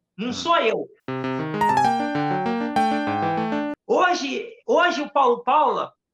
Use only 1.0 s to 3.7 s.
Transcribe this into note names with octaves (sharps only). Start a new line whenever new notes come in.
C3
C3
D#3
G#3
A#5
C3 A5
G#5
A#3 G5
D4
D3
F#3
A#3
D4
A3 G5
D4
G#2
E3
A3
D4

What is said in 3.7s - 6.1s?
Hoje, hoje o Paulo Paula,